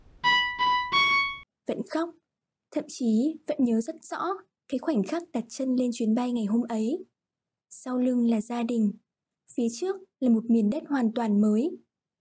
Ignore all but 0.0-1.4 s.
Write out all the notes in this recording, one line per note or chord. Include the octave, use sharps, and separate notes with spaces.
B5
B5
C#6